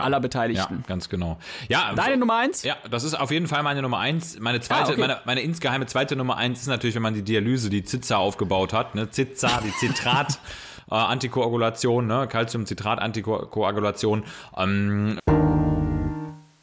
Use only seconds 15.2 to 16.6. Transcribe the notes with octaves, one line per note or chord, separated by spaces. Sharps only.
G1 D#2 D#3 D4 A#4